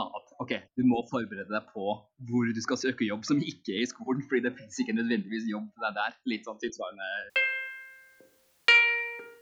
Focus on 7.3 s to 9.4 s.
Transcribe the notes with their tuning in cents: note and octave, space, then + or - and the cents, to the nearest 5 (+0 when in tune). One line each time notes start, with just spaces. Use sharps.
C5 +10
A#4 +15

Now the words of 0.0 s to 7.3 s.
At ok, du må forberede deg på hvor du skal søke jobb som ikke er i skolen, fordi det finnes ikke nødvendigvis jobb til deg der. Litt sånn tilsvarende